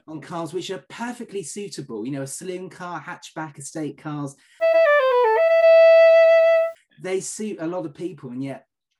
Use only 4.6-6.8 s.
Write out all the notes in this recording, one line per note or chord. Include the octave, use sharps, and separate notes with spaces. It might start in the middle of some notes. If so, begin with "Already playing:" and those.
E5
E5
D5
C5
B4
A4
E5
E5
E5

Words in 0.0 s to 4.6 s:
on cars which are perfectly suitable you know a saloon car hatchback estate cars